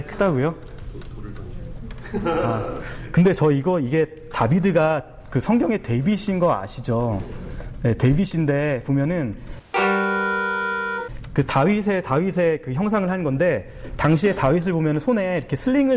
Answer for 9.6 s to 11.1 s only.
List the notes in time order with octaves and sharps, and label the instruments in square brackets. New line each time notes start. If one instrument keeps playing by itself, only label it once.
[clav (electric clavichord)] G3 F#4 G4 [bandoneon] A#4 B4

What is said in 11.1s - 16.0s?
그 다윗의 다윗의 그 형상을 한 건데 당시에 다윗을 보면 손에 이렇게 sling을